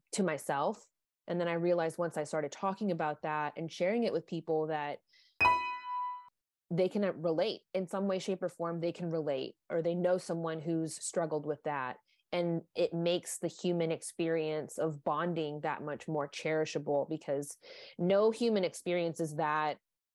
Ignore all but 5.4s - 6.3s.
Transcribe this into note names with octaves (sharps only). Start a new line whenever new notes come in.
B5 D#7